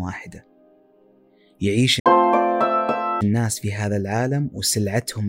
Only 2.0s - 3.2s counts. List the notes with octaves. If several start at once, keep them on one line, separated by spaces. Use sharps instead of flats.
A3 C4 F4 C5 C6
D5 D6
E5 E6
E5 E6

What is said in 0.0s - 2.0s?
واحدة. يعيش